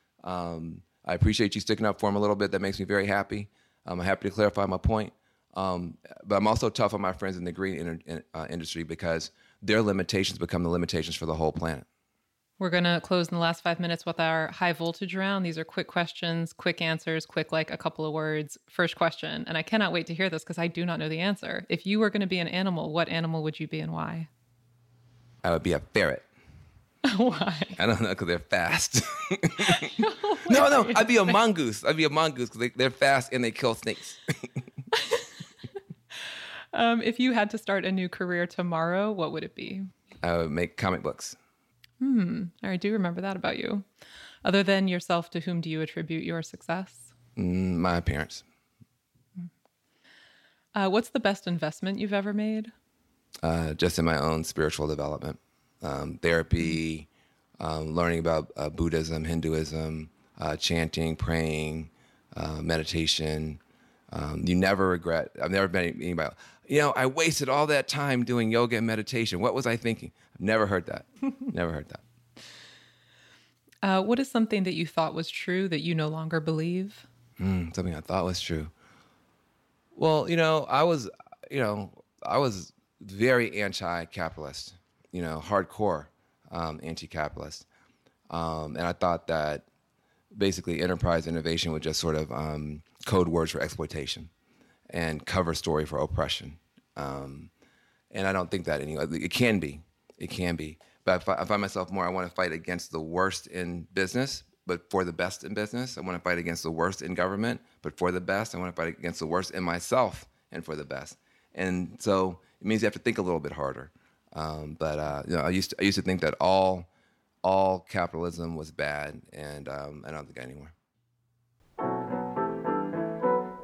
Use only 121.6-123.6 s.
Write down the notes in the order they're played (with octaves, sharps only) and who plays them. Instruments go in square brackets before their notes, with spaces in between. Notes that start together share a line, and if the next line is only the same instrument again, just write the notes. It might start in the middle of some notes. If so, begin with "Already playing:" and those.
[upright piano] B2 F#3 C4 E4 A4 [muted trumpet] F#4
[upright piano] B2 F#3 B3
[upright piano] E3 A3 C4 G4 [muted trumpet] A4
[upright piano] E3 G3 B3 D4 [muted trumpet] A4
[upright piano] E3 A3 E4
[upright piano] F#3 B3 F#4 A4 [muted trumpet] B4